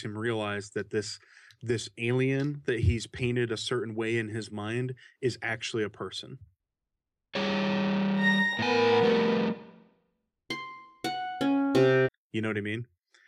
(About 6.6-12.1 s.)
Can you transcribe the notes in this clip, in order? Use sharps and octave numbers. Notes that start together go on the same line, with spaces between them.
G3 G#4 C#5
A#5 A#6
A2 B3 A#4 G#5
F3 G3 A3
C6
F#5
C#4
C3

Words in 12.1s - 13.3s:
You know what I mean?